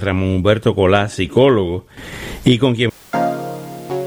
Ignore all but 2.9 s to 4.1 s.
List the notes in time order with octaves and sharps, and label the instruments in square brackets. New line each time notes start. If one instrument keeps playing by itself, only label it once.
[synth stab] C#3 F3 A#3 D#4 F5
C#3 F#3